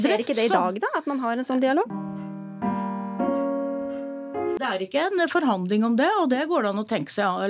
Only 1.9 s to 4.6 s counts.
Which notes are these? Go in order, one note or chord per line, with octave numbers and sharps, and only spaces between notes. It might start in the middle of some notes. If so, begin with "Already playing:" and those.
Already playing: D#3 G3
G3 A#3
A#3 C#4
F4 G#4